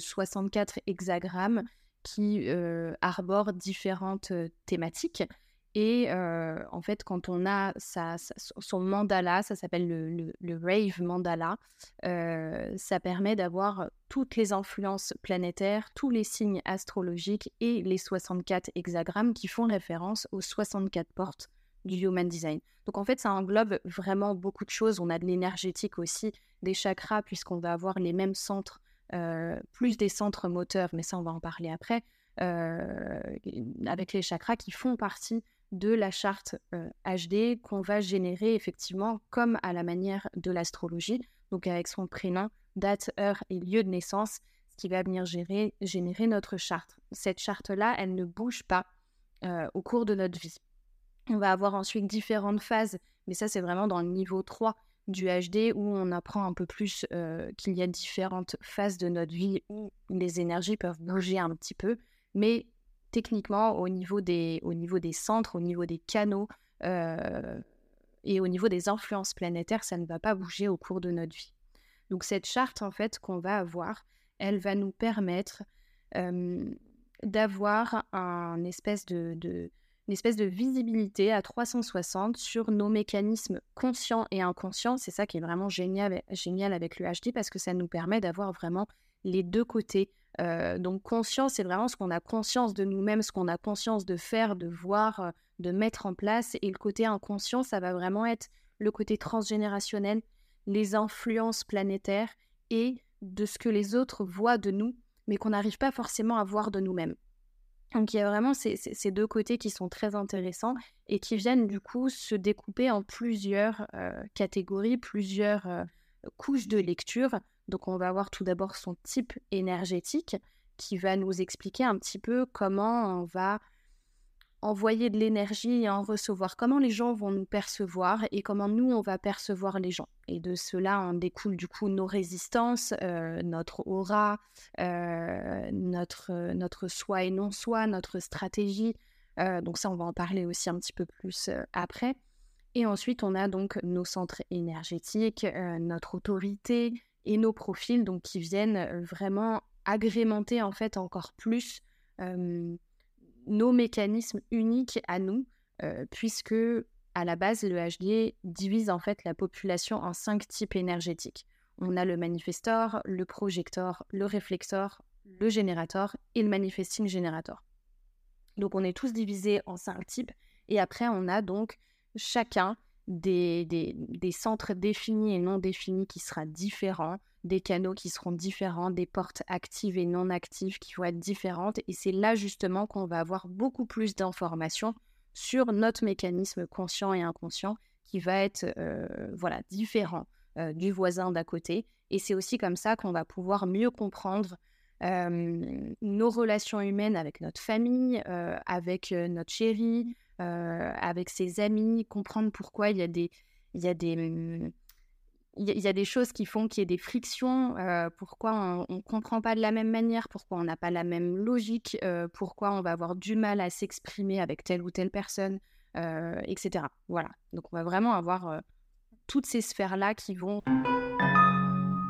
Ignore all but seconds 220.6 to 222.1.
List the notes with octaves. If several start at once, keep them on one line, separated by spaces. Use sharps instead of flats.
C3
B4
F#2 C#3 A6
D#6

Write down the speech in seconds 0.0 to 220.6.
64 hexagrammes qui arborent différentes thématiques. Et en fait, quand on a son mandala, ça s'appelle le, Rave Mandala, ça permet d'avoir toutes les influences planétaires, tous les signes astrologiques et les 64 hexagrammes qui font référence aux 64 portes du Human Design. Donc en fait, ça englobe vraiment beaucoup de choses. On a de l'énergétique aussi, des chakras, puisqu'on va avoir les mêmes centres, plus des centres moteurs, mais ça, on va en parler après, avec les chakras qui font partie de la charte HD euh, qu'on va générer effectivement comme à la manière de l'astrologie, donc avec son prénom, date, heure et lieu de naissance, ce qui va venir générer notre charte. Cette charte-là, elle ne bouge pas euh, au cours de notre vie. On va avoir ensuite différentes phases, mais ça c'est vraiment dans le niveau 3 du HD où on apprend un peu plus euh, qu'il y a différentes phases de notre vie où les énergies peuvent bouger un petit peu, mais techniquement au niveau des, centres, au niveau des canaux euh, et au niveau des influences planétaires, ça ne va pas bouger au cours de notre vie. Donc cette charte en fait qu'on va avoir, elle va nous permettre euh, d'avoir un espèce de, une espèce de visibilité à 360 sur nos mécanismes conscients et inconscients. C'est ça qui est vraiment génial, génial avec le HD parce que ça nous permet d'avoir vraiment les deux côtés euh, donc conscience, c'est vraiment ce qu'on a conscience de nous-mêmes, ce qu'on a conscience de faire, de voir, euh, de mettre en place. Et le côté inconscient, ça va vraiment être le côté transgénérationnel, les influences planétaires et de ce que les autres voient de nous, mais qu'on n'arrive pas forcément à voir de nous-mêmes. Donc il y a vraiment ces, deux côtés qui sont très intéressants et qui viennent du coup se découper en plusieurs euh, catégories, plusieurs couches de lecture donc on va avoir tout d'abord son type énergétique qui va nous expliquer un petit peu comment on va envoyer de l'énergie et en recevoir, comment les gens vont nous percevoir et comment nous, on va percevoir les gens. Et de cela, en découle du coup nos résistances, euh, notre aura, euh, notre, notre soi et non-soi, notre stratégie. Euh, donc ça, on va en parler aussi un petit peu plus après. Et ensuite, on a donc nos centres énergétiques, notre autorité, et nos profils, qui viennent euh, vraiment agrémenter en fait encore plus nos mécanismes uniques à nous, euh, puisque à la base le HD divise en fait la population en cinq types énergétiques. On a le manifestor, le projector, le réflector, le générateur et le manifesting générateur. Donc on est tous divisés en cinq types et après on a donc chacun des, centres définis et non définis qui sera différents, des canaux qui seront différents, des portes actives et non actives qui vont être différentes. Et c'est là justement qu'on va avoir beaucoup plus d'informations sur notre mécanisme conscient et inconscient qui va être euh, voilà, différent euh, du voisin d'à côté. Et c'est aussi comme ça qu'on va pouvoir mieux comprendre euh, nos relations humaines avec notre famille, avec notre chérie, avec ses amis, comprendre pourquoi il y a des, il y a des, il y, a des choses qui font qu'il y ait des frictions, euh, pourquoi on ne comprend pas de la même manière, pourquoi on n'a pas la même logique, euh, pourquoi on va avoir du mal à s'exprimer avec telle ou telle personne, etc. Voilà. Donc on va vraiment avoir toutes ces sphères-là qui vont